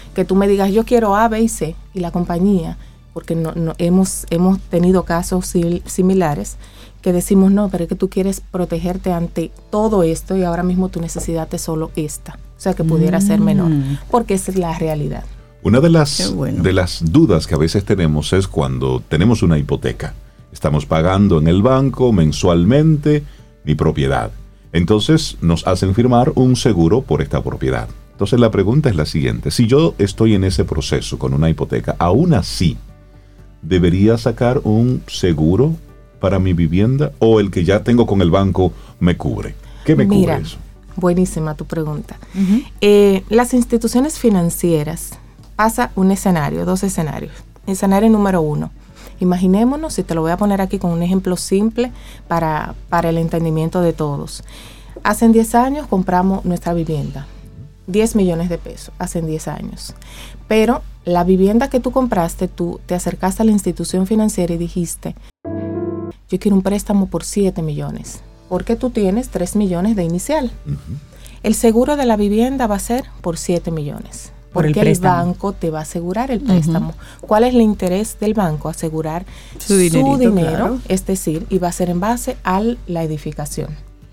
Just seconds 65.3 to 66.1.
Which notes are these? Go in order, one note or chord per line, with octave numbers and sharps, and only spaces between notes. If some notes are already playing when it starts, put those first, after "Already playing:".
G2 E3 A3 E4
F4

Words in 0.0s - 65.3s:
que tú me digas, yo quiero A, B y C, y la compañía, porque no, hemos, hemos tenido casos similares, que decimos, no, pero es que tú quieres protegerte ante todo esto y ahora mismo tu necesidad es solo esta. O sea, que pudiera ser menor, mm. porque esa es la realidad. Una de las, de las dudas que a veces tenemos es cuando tenemos una hipoteca. Estamos pagando en el banco mensualmente mi propiedad. Entonces nos hacen firmar un seguro por esta propiedad. Entonces la pregunta es la siguiente, si yo estoy en ese proceso con una hipoteca, aún así, ¿debería sacar un seguro para mi vivienda o el que ya tengo con el banco me cubre? ¿Qué me cubre eso? Buenísima tu pregunta. Eh, las instituciones financieras pasa un escenario, dos escenarios. Escenario número uno, Imaginémonos, y te lo voy a poner aquí con un ejemplo simple para, para el entendimiento de todos. Hace 10 años compramos nuestra vivienda, 10 millones de pesos, hace 10 años. Pero la vivienda que tú compraste, tú te acercaste a la institución financiera y dijiste,